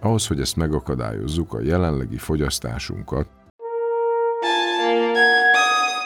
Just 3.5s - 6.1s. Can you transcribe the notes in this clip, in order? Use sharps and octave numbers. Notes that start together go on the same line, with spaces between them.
A#4
F4 G#5 A5
A#3
F#5 G#6
D#6